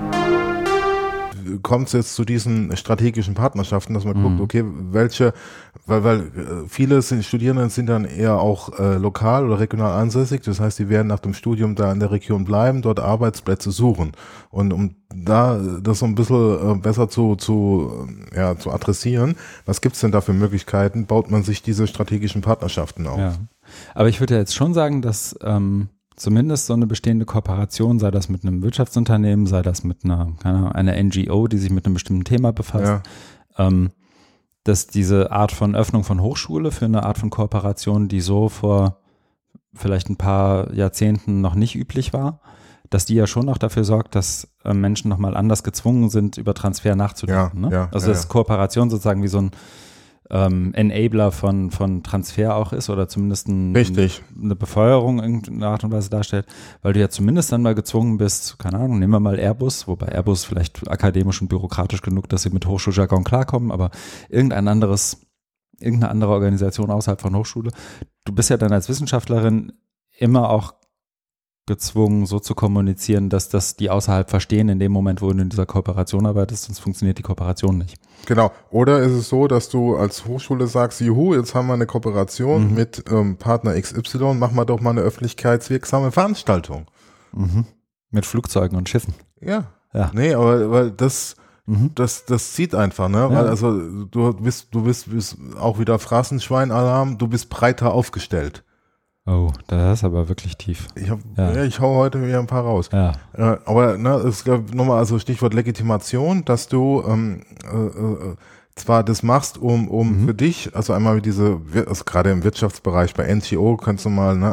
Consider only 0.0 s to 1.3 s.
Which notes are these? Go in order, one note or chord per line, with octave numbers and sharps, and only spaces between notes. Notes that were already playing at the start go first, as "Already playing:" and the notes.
Already playing: G#2 D#3
F4
G4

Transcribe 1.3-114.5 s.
kommt es jetzt zu diesen strategischen Partnerschaften, dass man guckt, okay, welche, weil, weil äh, viele sind, Studierenden sind dann eher auch äh, lokal oder regional ansässig. Das heißt, die werden nach dem Studium da in der Region bleiben, dort Arbeitsplätze suchen. Und um da das so ein bisschen äh, besser zu, zu, ja, zu adressieren, was gibt's denn da für Möglichkeiten? Baut man sich diese strategischen Partnerschaften auf? Ja. Aber ich würde ja jetzt schon sagen, dass ähm, zumindest so eine bestehende Kooperation, sei das mit einem Wirtschaftsunternehmen, sei das mit einer, keine Ahnung, einer NGO, die sich mit einem bestimmten Thema befasst, Ja. ähm, dass diese Art von Öffnung von Hochschule für eine Art von Kooperation, die so vor vielleicht ein paar Jahrzehnten noch nicht üblich war, dass die ja schon auch dafür sorgt, dass äh, Menschen nochmal anders gezwungen sind, über Transfer nachzudenken. Ja, ne? ja, also ja, dass. Kooperation sozusagen wie so ein ähm, Enabler von, von Transfer auch ist oder zumindest ein, Richtig. eine Befeuerung in irgendeiner Art und Weise darstellt, weil du ja zumindest dann mal gezwungen bist, keine Ahnung, nehmen wir mal Airbus, wobei Airbus vielleicht akademisch und bürokratisch genug, dass sie mit Hochschuljargon klarkommen, aber irgendein anderes, irgendeine andere Organisation außerhalb von Hochschule. Du bist ja dann als Wissenschaftlerin immer auch gezwungen, so zu kommunizieren, dass das die außerhalb verstehen in dem Moment, wo du in dieser Kooperation arbeitest, sonst funktioniert die Kooperation nicht. Genau. Oder ist es so, dass du als Hochschule sagst, juhu, jetzt haben wir eine Kooperation Mhm. mit ähm, Partner XY, machen wir doch mal eine öffentlichkeitswirksame Veranstaltung. Mit Flugzeugen und Schiffen. Ja. Ja. Nee, aber weil das, Mhm. das, das zieht einfach, ne? Weil also du bist, du bist, bist auch wieder Phrasenschweinalarm, du bist breiter aufgestellt. Oh, das ist aber wirklich tief. Ich, hab, ja. ja ich hau heute wieder ein paar raus. Ja. Äh, aber ne, es gab nochmal also Stichwort Legitimation, dass du ähm, äh, äh, zwar das machst, um, um mhm. für dich, also einmal diese, also gerade im Wirtschaftsbereich, bei NGO kannst du mal, ne,